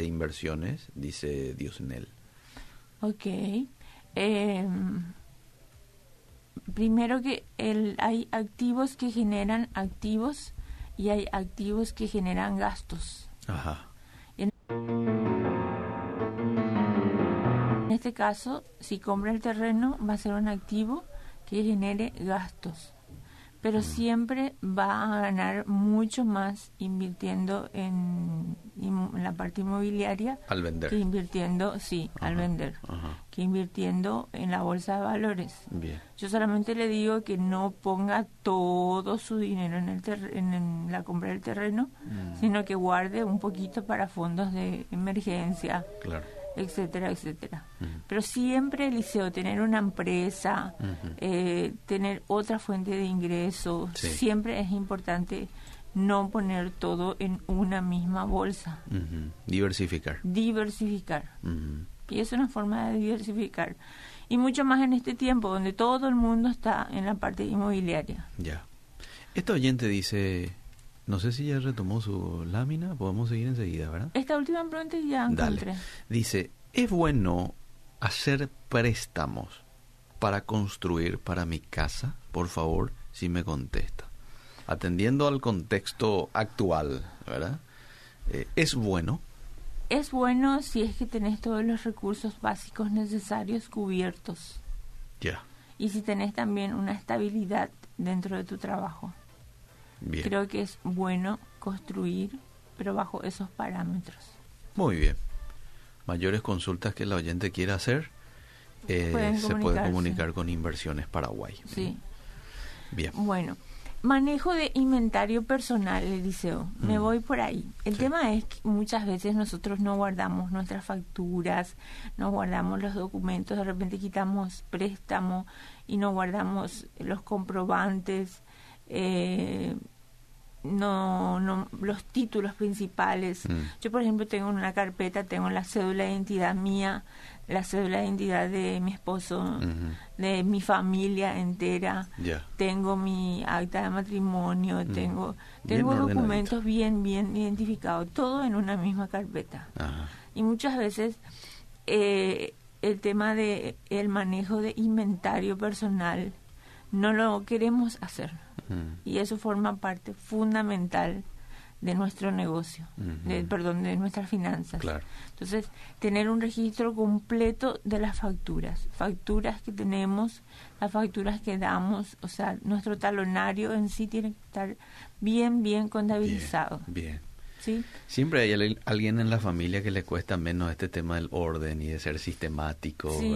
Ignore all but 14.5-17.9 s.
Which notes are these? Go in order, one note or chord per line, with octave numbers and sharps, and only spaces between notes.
A#2 A#3
A#2 A#3
A2 A3
F#2 F#3
F2 F3
A2 A3
A#2 A#3
A2 A3
G#2 G#3
G2 G3
F2 F3
B1 B2
A2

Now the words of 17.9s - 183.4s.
este caso, si compra el terreno, va a ser un activo que genere gastos pero siempre va a ganar mucho más invirtiendo en, la parte inmobiliaria al vender. que invirtiendo sí al vender que invirtiendo en la bolsa de valores. Bien. yo solamente le digo que no ponga todo su dinero en el en, la compra del terreno mm. sino que guarde un poquito para fondos de emergencia. Claro etcétera, etcétera. Pero siempre, Eliseo, tener una empresa, eh, tener otra fuente de ingresos, siempre es importante no poner todo en una misma bolsa. Diversificar. Diversificar. Y es una forma de diversificar. Y mucho más en este tiempo donde todo el mundo está en la parte inmobiliaria. Ya. Este oyente dice, no sé si ya retomó su lámina, podemos seguir enseguida, ¿verdad? Esta última pregunta ya encontré. Dice, ¿es bueno hacer préstamos para construir para mi casa? Por favor, si me contesta. Atendiendo al contexto actual, ¿verdad? Eh, ¿Es bueno? Es bueno si es que tenés todos los recursos básicos necesarios cubiertos. Ya. Y si tenés también una estabilidad dentro de tu trabajo. Creo que es bueno construir, pero bajo esos parámetros. Muy bien. Mayores consultas que el oyente quiera hacer, eh, se puede comunicar con Inversiones Paraguay. Sí. Bien. Bueno, manejo de inventario personal, Eliseo. Me mm. voy por ahí. El tema es que muchas veces nosotros no guardamos nuestras facturas, no guardamos los documentos, de repente quitamos préstamo y no guardamos los comprobantes eh, no, no los títulos principales. Mm. Yo, por ejemplo, tengo una carpeta, tengo la cédula de identidad mía, la cédula de identidad de mi esposo, de mi familia entera. Tengo mi acta de matrimonio, mm. tengo tengo documentos bien bien identificados, todo en una misma carpeta. Y muchas veces eh, el tema de el manejo de inventario personal no lo queremos hacer. Y eso forma parte fundamental de nuestro negocio, de, perdón, de nuestras finanzas. Entonces, tener un registro completo de las facturas, facturas que tenemos, las facturas que damos, o sea, nuestro talonario en sí tiene que estar bien, bien contabilizado. bien. Siempre hay alguien en la familia que le cuesta menos este tema del orden y de ser sistemático,